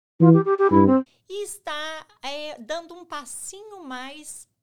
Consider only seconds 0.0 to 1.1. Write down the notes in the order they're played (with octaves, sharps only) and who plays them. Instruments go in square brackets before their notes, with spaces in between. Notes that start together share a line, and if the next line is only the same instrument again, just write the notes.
[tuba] E3 [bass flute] F4
[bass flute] G4
G4
G4
[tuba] G2 [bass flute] E4
[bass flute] C4